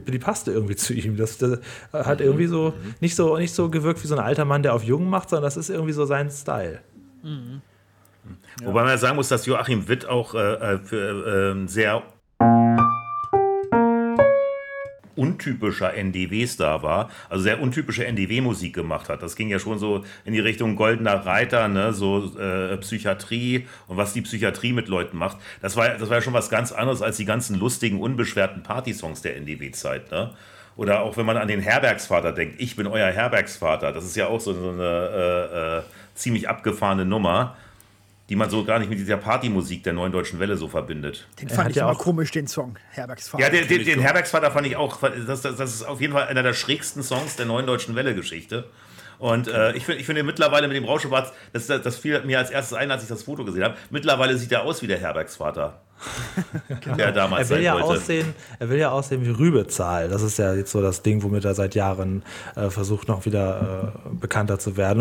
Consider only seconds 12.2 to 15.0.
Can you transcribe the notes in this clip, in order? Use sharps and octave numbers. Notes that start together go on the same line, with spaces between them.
A#2
D6
G4
A#3
C#5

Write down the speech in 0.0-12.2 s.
Die, die passte irgendwie zu ihm. Das, das hat irgendwie so nicht so nicht so gewirkt wie so ein alter Mann, der auf jung macht, sondern das ist irgendwie so sein Style. Wobei man sagen muss, dass Joachim Witt auch äh, äh, für, äh, sehr